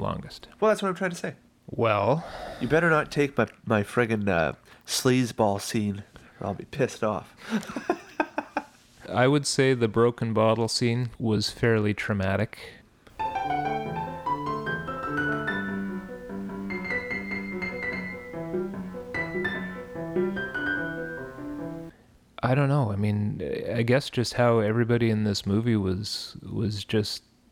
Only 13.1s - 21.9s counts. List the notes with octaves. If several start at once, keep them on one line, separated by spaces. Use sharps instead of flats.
C4 A5
G5
D3
F#5
A3 G5
E2
A5
C4
D3 B5
A3 C6
E2 G6
C4 E6
D3 E6
F#6
A3
F#6
G2 A6
G2
F#3
B3
G2
G2
F#3 C7
C7
B3 B6
G2 C7
G2 C7
F#3
C7
B3
B6
F#2 C7
B3
E3
G3
F#2
B3
E3 B6
G3
A6
F#2
B3
E3
G3
C3 G6
D4 F#6
G6
E3
B3
C3
D4
E3